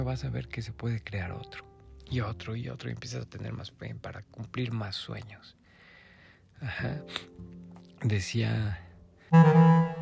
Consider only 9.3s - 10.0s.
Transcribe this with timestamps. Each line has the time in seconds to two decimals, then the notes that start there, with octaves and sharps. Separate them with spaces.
9.33 E3
9.43 D#3
9.54 E3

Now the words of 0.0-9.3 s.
vas a ver que se puede crear otro y otro y otro y empiezas a tener más fe para cumplir más sueños. Ajá. Decía,